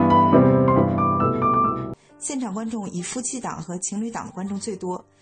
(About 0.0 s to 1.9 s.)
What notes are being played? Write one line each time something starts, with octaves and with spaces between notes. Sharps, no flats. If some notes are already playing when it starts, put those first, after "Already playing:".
Already playing: G2 E3 B3
B5
E2 C3 G3 C4
C6
G2 E3 B3 B5
D6
C2 B2 A3 E6
D6
D6
C2 B2 B3 E6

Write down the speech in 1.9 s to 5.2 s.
现场观众以夫妻档和情侣档的观众最多。